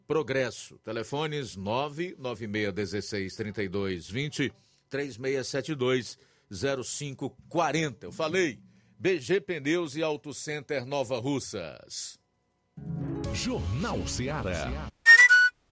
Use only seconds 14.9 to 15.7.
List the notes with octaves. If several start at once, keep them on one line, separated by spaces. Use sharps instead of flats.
A#6
B6
F#6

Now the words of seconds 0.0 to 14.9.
Progresso. Telefones 99616 3220 3672 0540. Eu falei, BG Pneus e Auto Center Nova Russas. Jornal Ceará.